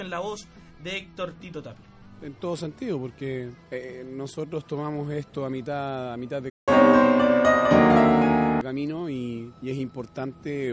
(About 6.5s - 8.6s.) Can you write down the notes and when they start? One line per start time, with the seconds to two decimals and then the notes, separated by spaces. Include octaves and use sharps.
6.68 C2 B2 G3 C4 D#4 C#5
6.93 C5
7.19 D5
7.45 D#5
7.65 D5
7.71 D#2 D3 F#3 A#3 D#5
7.90 F5
7.96 E5
8.22 G#5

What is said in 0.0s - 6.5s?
en la voz de Héctor Tito Tapia? En todo sentido, porque eh, nosotros tomamos esto a mitad, a mitad de